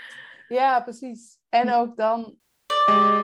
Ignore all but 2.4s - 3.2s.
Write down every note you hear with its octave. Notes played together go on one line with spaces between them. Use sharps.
D5
G#3 G4 D#5